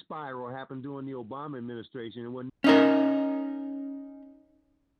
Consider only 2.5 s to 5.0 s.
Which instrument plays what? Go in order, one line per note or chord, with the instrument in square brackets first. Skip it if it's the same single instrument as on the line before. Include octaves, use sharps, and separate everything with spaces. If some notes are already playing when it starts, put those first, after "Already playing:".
[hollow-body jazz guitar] C#4 D#4 A#4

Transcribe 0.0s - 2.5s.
spiral happened during the Obama administration, and when